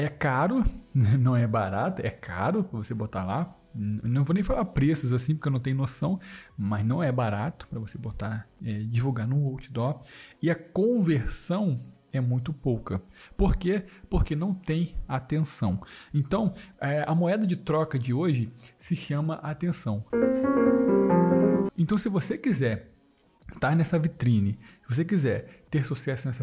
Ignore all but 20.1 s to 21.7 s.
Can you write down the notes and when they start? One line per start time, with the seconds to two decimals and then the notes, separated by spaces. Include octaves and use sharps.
20.13 A#3
20.22 C4
20.43 C#4
20.57 A#3
20.66 C4
20.88 G3
21.09 F3
21.31 C4
21.42 G#3
21.53 G3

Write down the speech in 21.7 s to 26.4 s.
Então, se você quiser estar nessa vitrine, se você quiser ter sucesso nessa